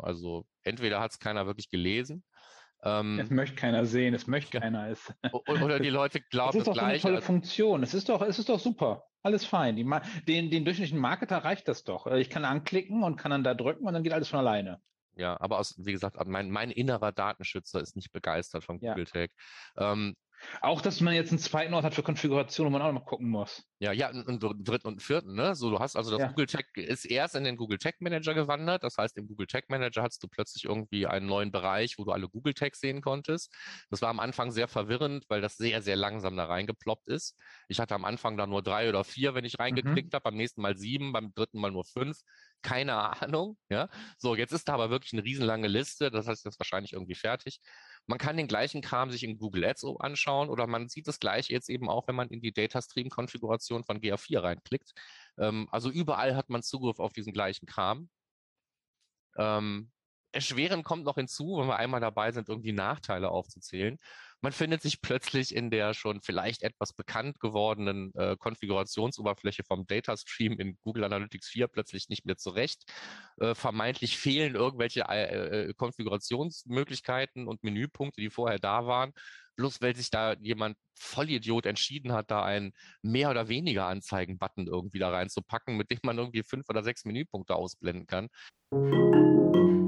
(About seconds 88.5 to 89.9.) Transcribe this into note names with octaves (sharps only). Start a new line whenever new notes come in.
C#3
F3 G#3 C4 F4
C#3 D#4
F3 G#3 C4
F#2 F4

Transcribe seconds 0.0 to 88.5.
Also entweder hat es keiner wirklich gelesen. Ähm, es möchte keiner sehen, es möchte keiner. Es, oder die Leute glauben es ist doch gleich. eine tolle Funktion. Es ist doch, es ist doch super. Alles fein. Den, den durchschnittlichen Marketer reicht das doch. Äh, ich kann anklicken und kann dann da drücken und dann geht alles von alleine. Ja, aber aus, wie gesagt, mein, mein innerer Datenschützer ist nicht begeistert von Google ja. Tag. Ähm, auch, dass man jetzt einen zweiten Ort hat für Konfiguration, wo man auch noch gucken muss. Ja, ja, und dritten und vierten, ne? So, du hast also das ja. Google Tag ist erst in den Google Tag Manager gewandert. Das heißt, im Google Tag Manager hast du plötzlich irgendwie einen neuen Bereich, wo du alle Google Tags sehen konntest. Das war am Anfang sehr verwirrend, weil das sehr, sehr langsam da reingeploppt ist. Ich hatte am Anfang da nur drei oder vier, wenn ich reingeklickt mhm. habe, beim nächsten Mal sieben, beim dritten Mal nur fünf. Keine Ahnung, ja. So, jetzt ist da aber wirklich eine riesenlange Liste. Das heißt, ist wahrscheinlich irgendwie fertig. Man kann den gleichen Kram sich in Google Ads anschauen oder man sieht das gleiche jetzt eben auch, wenn man in die Data Stream Konfiguration von GA4 reinklickt. Ähm, also überall hat man Zugriff auf diesen gleichen Kram. Ähm, Erschweren kommt noch hinzu, wenn wir einmal dabei sind, irgendwie Nachteile aufzuzählen. Man findet sich plötzlich in der schon vielleicht etwas bekannt gewordenen äh, Konfigurationsoberfläche vom Data Stream in Google Analytics 4 plötzlich nicht mehr zurecht. Äh, vermeintlich fehlen irgendwelche äh, äh Konfigurationsmöglichkeiten und Menüpunkte, die vorher da waren bloß weil sich da jemand Vollidiot entschieden hat, da einen mehr oder weniger Anzeigen-Button irgendwie da reinzupacken, mit dem man irgendwie fünf oder sechs Menüpunkte ausblenden kann.